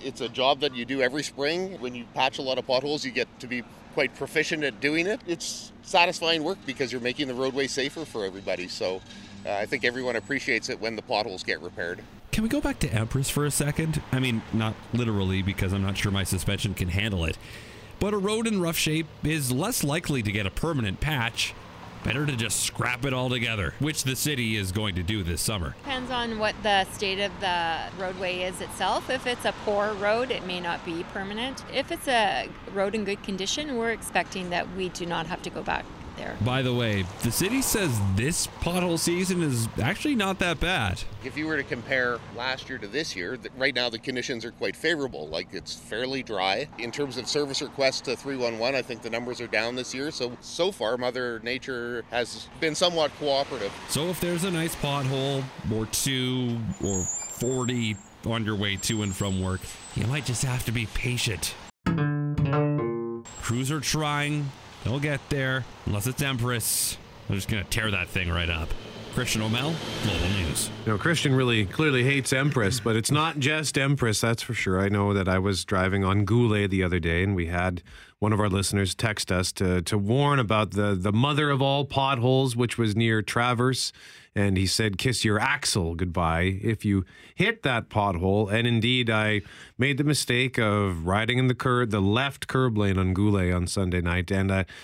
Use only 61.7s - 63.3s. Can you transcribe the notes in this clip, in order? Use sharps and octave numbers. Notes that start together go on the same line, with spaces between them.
E3
D3
D3
C#3
D3
A#2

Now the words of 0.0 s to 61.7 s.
It's a job that you do every spring. When you patch a lot of potholes, you get to be quite proficient at doing it. It's satisfying work because you're making the roadway safer for everybody. So uh, I think everyone appreciates it when the potholes get repaired. Can we go back to Empress for a second? I mean, not literally, because I'm not sure my suspension can handle it. But a road in rough shape is less likely to get a permanent patch. Better to just scrap it all together, which the city is going to do this summer. Depends on what the state of the roadway is itself. If it's a poor road, it may not be permanent. If it's a road in good condition, we're expecting that we do not have to go back there. By the way, the city says this pothole season is actually not that bad. If you were to compare last year to this year, right now the conditions are quite favorable. Like it's fairly dry. In terms of service requests to 311, I think the numbers are down this year. So, so far, Mother Nature has been somewhat cooperative. So if there's a nice pothole or two or 40 on your way to and from work, you might just have to be patient.